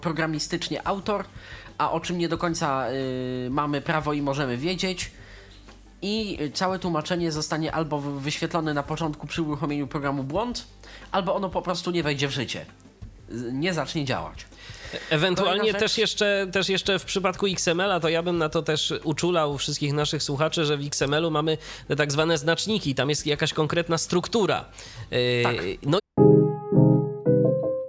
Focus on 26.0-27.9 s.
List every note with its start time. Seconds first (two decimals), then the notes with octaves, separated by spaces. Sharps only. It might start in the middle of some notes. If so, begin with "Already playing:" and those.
26.17 C3 D#3 G3 G#4
26.72 C3 D#3 G3
27.26 C3 D#3 G3 B4
27.44 C5
27.63 C5